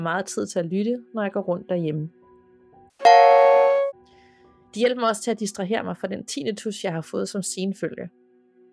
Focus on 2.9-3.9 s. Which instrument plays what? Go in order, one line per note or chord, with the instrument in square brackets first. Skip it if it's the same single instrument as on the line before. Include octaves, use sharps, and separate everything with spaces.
[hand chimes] A#4 F#5 A5 [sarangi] C#5 [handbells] F5